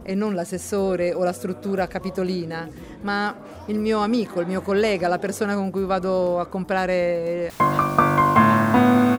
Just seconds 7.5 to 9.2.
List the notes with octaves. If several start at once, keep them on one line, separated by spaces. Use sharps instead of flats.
G1 C6
D6
G1 D6
C6
A2 C6
B3